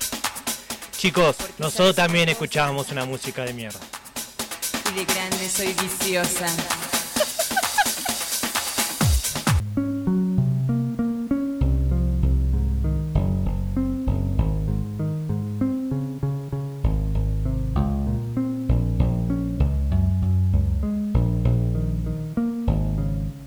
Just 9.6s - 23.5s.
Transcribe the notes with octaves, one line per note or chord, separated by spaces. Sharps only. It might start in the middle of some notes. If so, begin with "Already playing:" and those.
Already playing: G#2
C#4
F#3
C3
A#3
A#3
C#4
C2
F3
C2
G#2
D#3
F#1
F#1
C4
F#1
G#1
G#2
D#3
G#2
C4
C#3
C#3
C#3
G#1
G#1
C3
C#2
A#2
C4
A#1
A#1
C#4
C#2
F#2
F#2
C#2
G#3
A#1
A#1
D#3
D#3
A#3
G#1
C#3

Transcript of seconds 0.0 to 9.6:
Chicos, nosotros también escuchábamos una música de mierda. Y de grande soy viciosa.